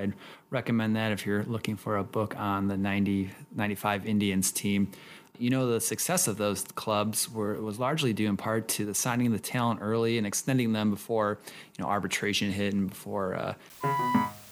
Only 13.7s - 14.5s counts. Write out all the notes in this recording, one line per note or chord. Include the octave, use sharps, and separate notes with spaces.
C#3 B5
B2
G#2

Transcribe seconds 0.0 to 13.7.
I'd recommend that if you're looking for a book on the 90, 95 Indians team. You know, the success of those clubs were was largely due in part to the signing of the talent early and extending them before you know arbitration hit and before uh,